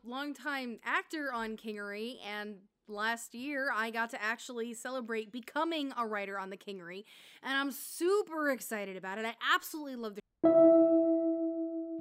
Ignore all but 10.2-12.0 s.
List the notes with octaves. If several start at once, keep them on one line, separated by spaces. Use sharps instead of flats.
E4 E5